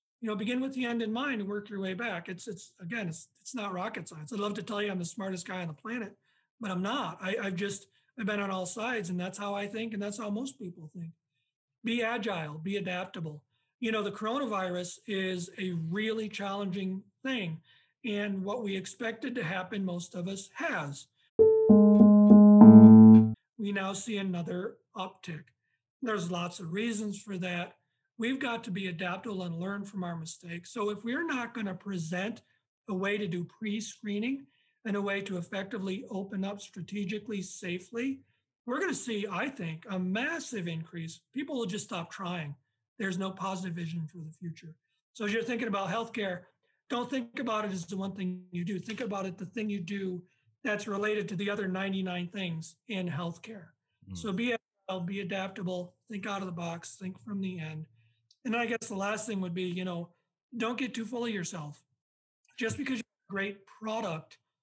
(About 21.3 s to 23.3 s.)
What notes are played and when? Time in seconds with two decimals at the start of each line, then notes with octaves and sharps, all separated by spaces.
21.39 A4
21.69 G#3
22.00 G#3
22.30 G#3
22.61 A2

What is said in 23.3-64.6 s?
We now see another uptick. There's lots of reasons for that. We've got to be adaptable and learn from our mistakes. So if we're not going to present a way to do pre screening and a way to effectively open up strategically, safely, we're going to see, I think, a massive increase. People will just stop trying. There's no positive vision for the future. So as you're thinking about healthcare, don't think about it as the one thing you do. Think about it the thing you do that's related to the other 99 things in healthcare. Mm. So be be adaptable, think out of the box, think from the end. And I guess the last thing would be, you know, don't get too full of yourself. Just because you have a great product